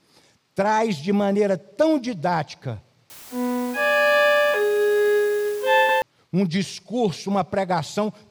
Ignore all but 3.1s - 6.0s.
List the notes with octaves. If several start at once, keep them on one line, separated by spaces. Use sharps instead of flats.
B3
D5 G#5
G#4
C5 A5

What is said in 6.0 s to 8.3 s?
um discurso, uma pregação